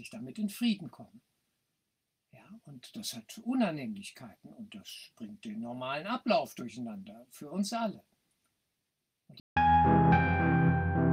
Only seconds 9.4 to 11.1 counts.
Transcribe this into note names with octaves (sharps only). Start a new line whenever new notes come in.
E2 G#5
C3 E3 G#3
F2 G5
C3 E3
F2
C3 E3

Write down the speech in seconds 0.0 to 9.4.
ich damit in Frieden komme. Ja, und das hat Unannehmlichkeiten und das bringt den normalen Ablauf durcheinander für uns alle. Und